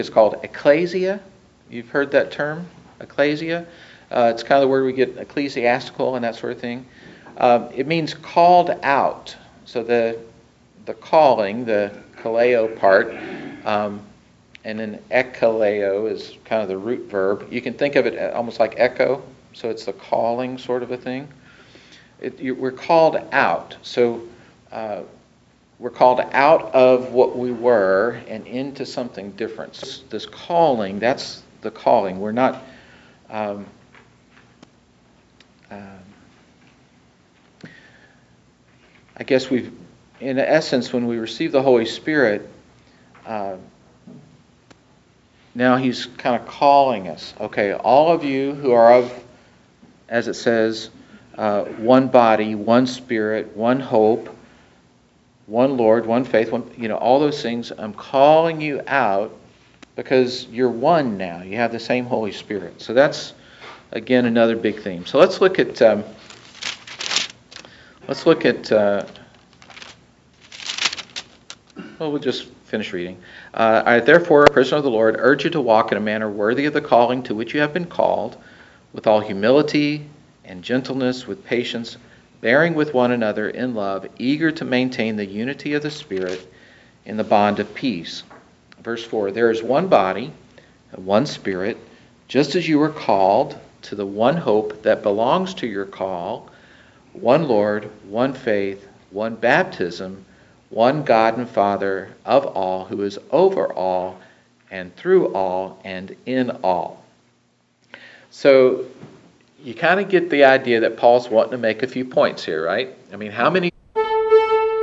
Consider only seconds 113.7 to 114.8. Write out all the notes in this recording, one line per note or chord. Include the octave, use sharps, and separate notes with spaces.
A4
A4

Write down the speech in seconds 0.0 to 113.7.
is called ecclesia. You've heard that term, ecclesia. Uh, it's kind of the word we get ecclesiastical and that sort of thing. Um, it means called out. So the the calling, the kaleo part, um, and then ekkaleo is kind of the root verb. You can think of it almost like echo. So it's the calling sort of a thing it, you, we're called out. So uh, we're called out of what we were and into something different. This calling, that's the calling. We're not. Um, um, I guess we've, in essence, when we receive the Holy Spirit, uh, now He's kind of calling us. Okay, all of you who are of, as it says, uh, one body, one spirit, one hope, one Lord, one faith, one, you know, all those things. I'm calling you out because you're one now. You have the same Holy Spirit. So that's again another big theme. So let's look at um, let's look at. Uh, well, we'll just finish reading. Uh, I therefore, a prisoner of the Lord, urge you to walk in a manner worthy of the calling to which you have been called, with all humility and gentleness, with patience, bearing with one another in love, eager to maintain the unity of the Spirit in the bond of peace. Verse 4 There is one body one Spirit, just as you were called to the one hope that belongs to your call, one Lord, one faith, one baptism, one God and Father of all, who is over all and through all and in all. So you kind of get the idea that Paul's wanting to make a few points here, right? I mean, how many